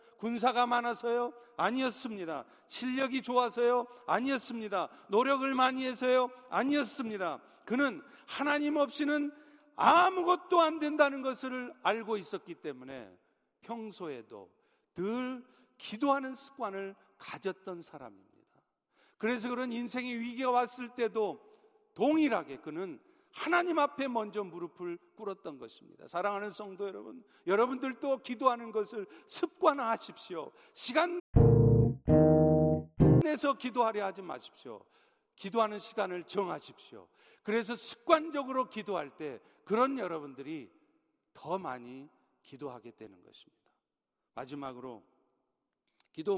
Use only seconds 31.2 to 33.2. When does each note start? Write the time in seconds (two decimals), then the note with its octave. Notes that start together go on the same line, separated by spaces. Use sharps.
31.36 C2 A#2 D3 A#3
32.08 E2 D#3
33.00 E1 C3 D#3 F3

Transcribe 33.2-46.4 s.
내서 기도하려 하지 마십시오. 기도하는 시간을 정하십시오. 그래서 습관적으로 기도할 때 그런 여러분들이 더 많이 기도하게 되는 것입니다. 마지막으로 기도